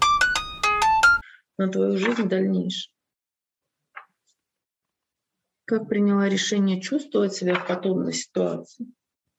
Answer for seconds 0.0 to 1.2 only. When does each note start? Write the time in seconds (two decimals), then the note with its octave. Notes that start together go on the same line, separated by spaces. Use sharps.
0.02 D6
0.21 F#6
0.35 D#6
0.64 G#4
0.82 A5
1.03 F6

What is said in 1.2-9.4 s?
на твою жизнь в дальнейшем. Как приняла решение чувствовать себя в подобной ситуации?